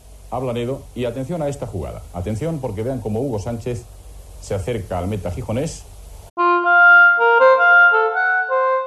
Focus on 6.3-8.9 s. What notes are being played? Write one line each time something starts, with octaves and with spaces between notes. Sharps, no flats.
F4
F5
A#4
C5
F5
A4
F#5
C5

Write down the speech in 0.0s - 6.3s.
Ablanedo y atención a esta jugada. Atención porque vean cómo Hugo Sánchez se acerca al meta gijonés,